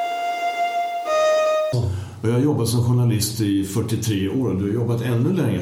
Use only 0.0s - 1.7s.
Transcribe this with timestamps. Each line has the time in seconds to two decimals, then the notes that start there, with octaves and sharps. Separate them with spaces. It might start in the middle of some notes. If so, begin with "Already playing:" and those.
Already playing: F5
1.07 D#5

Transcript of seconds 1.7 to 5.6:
Mm. Och jag har jobbat som journalist i 43 år och du har jobbat ännu längre